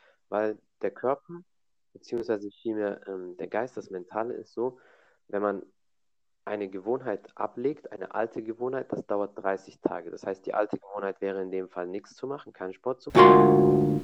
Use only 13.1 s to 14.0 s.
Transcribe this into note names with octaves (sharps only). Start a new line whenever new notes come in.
D2 G#2 F4 F#4 A#4 C6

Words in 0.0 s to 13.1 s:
weil der Körper, beziehungsweise vielmehr ähm, der Geist, das Mentale ist so, wenn man eine Gewohnheit ablegt, eine alte Gewohnheit, das dauert 30 Tage. Das heißt, die alte Gewohnheit wäre in dem Fall nichts zu machen, keinen Sport zu